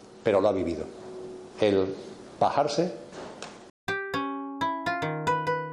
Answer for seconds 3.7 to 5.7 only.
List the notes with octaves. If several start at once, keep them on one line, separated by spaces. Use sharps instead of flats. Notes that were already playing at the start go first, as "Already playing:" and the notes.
G4
C#4
E4
F4
D#3
B4
B4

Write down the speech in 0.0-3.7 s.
pero lo ha vivido. El bajarse